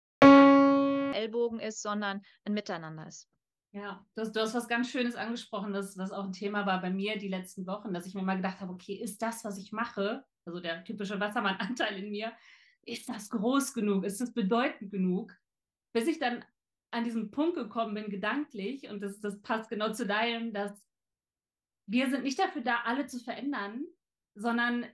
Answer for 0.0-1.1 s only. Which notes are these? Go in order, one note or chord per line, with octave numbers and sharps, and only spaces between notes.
C#4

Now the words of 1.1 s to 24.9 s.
Ellbogen ist, sondern ein Miteinander ist. Ja, du hast, du hast was ganz Schönes angesprochen, das, auch ein Thema war bei mir die letzten Wochen, dass ich mir mal gedacht habe, okay, ist das, was ich mache, also der typische Wassermann-Anteil in mir, ist das groß genug? Ist das bedeutend genug? Bis ich dann an diesen Punkt gekommen bin, gedanklich, und das, das passt genau zu deinem, dass wir sind nicht dafür da, alle zu verändern, sondern